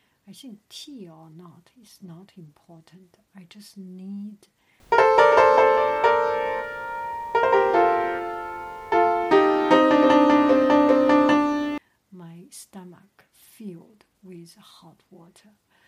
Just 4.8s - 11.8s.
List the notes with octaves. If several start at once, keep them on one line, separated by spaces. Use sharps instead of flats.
A#4
A4 C5
A#4 D5
A#4
A4 C5
A4 C5
D5
A#4 D5
A#4
C5
G4 A#4
F4 A4
F4 A4
D#4 G4
C4 D#4
D4
C4
D4
D4
C4
D4
C4
D4
D4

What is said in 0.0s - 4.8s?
I think tea or not is not important. I just need